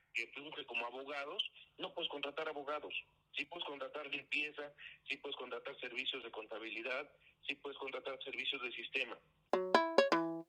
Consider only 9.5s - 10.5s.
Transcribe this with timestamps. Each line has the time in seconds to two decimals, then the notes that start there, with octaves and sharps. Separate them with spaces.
9.53 F#3
9.75 E4
9.98 C#5
10.12 E3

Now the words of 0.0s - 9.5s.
que funge como abogados, no puedes contratar abogados. Sí puedes contratar limpieza, sí puedes contratar servicios de contabilidad, sí puedes contratar servicios de sistema,